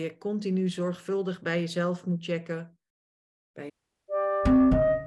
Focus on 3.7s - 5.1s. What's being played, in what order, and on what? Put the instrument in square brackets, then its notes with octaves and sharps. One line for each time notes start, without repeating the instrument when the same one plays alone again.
[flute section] G4 D5
[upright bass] C4
[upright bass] C#3 [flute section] D#5